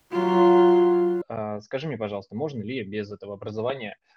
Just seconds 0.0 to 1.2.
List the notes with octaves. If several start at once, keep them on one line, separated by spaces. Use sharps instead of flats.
F#3 F4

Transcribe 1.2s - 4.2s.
А Скажи мне, пожалуйста, можно ли без этого образования